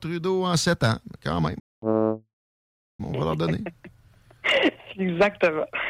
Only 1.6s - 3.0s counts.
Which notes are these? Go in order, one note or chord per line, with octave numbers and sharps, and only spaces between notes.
A2